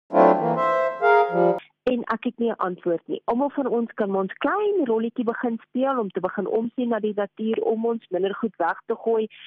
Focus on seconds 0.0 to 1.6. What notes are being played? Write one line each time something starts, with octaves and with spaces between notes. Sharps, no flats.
F#3 A3 C4 D4 E4 F4
E3 A#3
C5 E5
G#4 A#4 F5
F3 G3